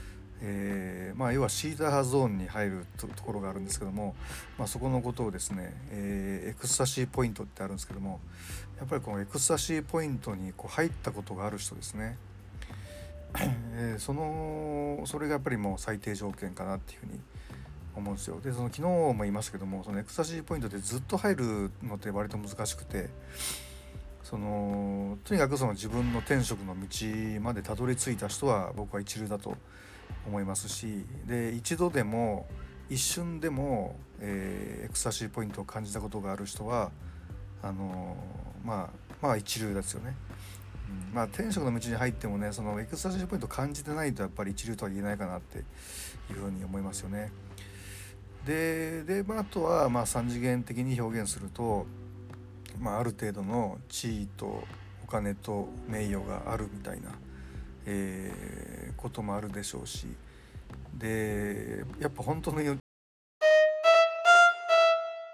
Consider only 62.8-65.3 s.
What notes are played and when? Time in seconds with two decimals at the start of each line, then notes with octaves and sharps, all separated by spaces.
63.42 D#5
63.84 E5
64.26 F5
64.69 E5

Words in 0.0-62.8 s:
えー、まあ要はシーターゾーンに入るところがあるんですけども、まあ、そこのことをですね、えー、エクスタシーポイントってあるんですけどもやっぱりこのエクスタシーポイントにこう入ったことがある人ですねえ、そのそれがやっぱりもう最低条件かなっていうふうに思うんですよ。でその昨日も言いましたけどもそのエクスタシーポイントでずっと入るのって割と難しくてそのとにかくその自分の天職の道までたどり着いた人は僕は一流だと思いますしで一度でも一瞬でも、えー、エクスタシーポイントを感じたことがある人はあのまあまあ一流ですよね。まあ天職の道に入ってもねそのエクスタシーポイント感じてないとやっぱり一流とは言えないかなっていうふうに思いますよね。でで、まあ、あとはまあ3次元的に表現すると、まあ、ある程度の地位とお金と名誉があるみたいな、えー、こともあるでしょうしでやっぱ本当の